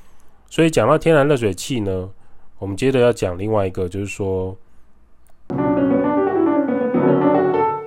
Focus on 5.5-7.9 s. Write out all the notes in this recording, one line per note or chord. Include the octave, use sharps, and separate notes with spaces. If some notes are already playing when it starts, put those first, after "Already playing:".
Already playing: C#2 B2 F#3
D4
C#4
B3
D4
G4
F#4
E4
D4
C#4
B3
B3
F#1 F#2 D3 F#3 B3
C#4
D4
F#4
A4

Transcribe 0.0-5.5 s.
所以讲到天然热水器呢，我们接着要讲另外一个，就是说，